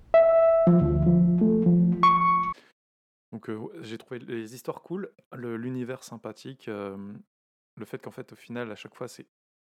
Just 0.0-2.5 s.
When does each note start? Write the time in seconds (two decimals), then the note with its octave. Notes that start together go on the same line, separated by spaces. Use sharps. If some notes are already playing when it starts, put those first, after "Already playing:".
0.14 E5
0.67 F3
0.81 D2
1.06 F3
1.41 A3
1.66 F3
2.03 C#6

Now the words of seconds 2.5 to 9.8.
Donc euh, j'ai trouvé les histoires cool, l'univers sympathique, euh, le fait qu'en fait au final à chaque fois c'est